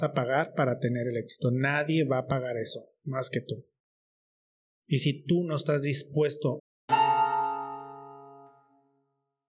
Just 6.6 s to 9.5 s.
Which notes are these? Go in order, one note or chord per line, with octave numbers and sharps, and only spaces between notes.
C#3 A4 A5 A#5